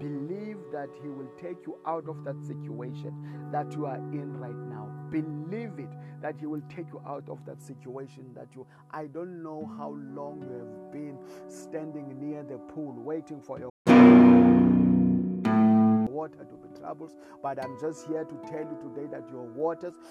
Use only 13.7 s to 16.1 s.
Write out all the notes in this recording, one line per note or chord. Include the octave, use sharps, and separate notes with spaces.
B1 F#2 F#3 B3 F4 A#4
A2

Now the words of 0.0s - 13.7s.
Believe that He will take you out of that situation that you are in right now. Believe it that He will take you out of that situation that you. I don't know how long you have been standing near the pool waiting for your